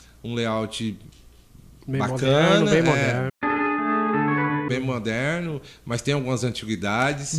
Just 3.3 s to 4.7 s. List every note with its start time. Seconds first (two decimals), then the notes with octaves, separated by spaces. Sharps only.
3.43 D4 G#4
3.50 A4
3.56 G#4
3.78 A3 G#4
4.06 G#4
4.13 D3 A4
4.28 C#5
4.38 B4
4.49 D3